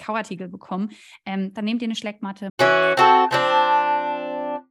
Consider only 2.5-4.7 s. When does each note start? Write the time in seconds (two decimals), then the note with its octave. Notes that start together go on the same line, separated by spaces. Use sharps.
2.59 E3 C#4 F#4
2.97 C4 F#4 A4
3.31 F3 C4 D4